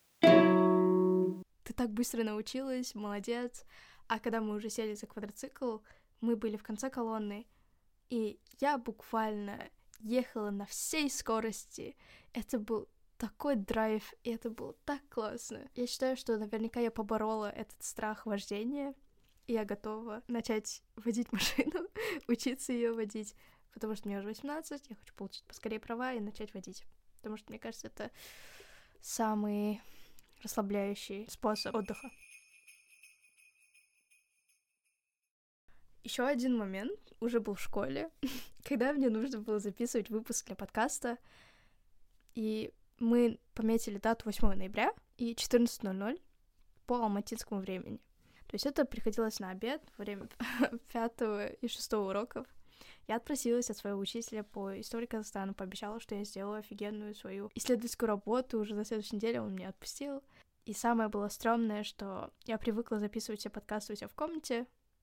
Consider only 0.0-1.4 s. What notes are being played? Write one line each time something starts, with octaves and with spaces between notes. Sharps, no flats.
F#3 E4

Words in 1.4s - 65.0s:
ты так быстро научилась, молодец. А когда мы уже сели за квадроцикл, мы были в конце колонны, и я буквально ехала на всей скорости. Это был такой драйв, и это было так классно. Я считаю, что наверняка я поборола этот страх вождения, и я готова начать водить машину, учиться ее водить потому что мне уже 18, я хочу получить поскорее права и начать водить. Потому что, мне кажется, это самый расслабляющий способ отдыха. Еще один момент уже был в школе, когда мне нужно было записывать выпуск для подкаста, и мы пометили дату 8 ноября и 14.00 по алматинскому времени. То есть это приходилось на обед время пятого и шестого уроков. Я отпросилась от своего учителя по истории Казахстана, пообещала, что я сделаю офигенную свою исследовательскую работу, уже на следующей неделе он меня отпустил. И самое было стрёмное, что я привыкла записывать все подкасты у себя в комнате,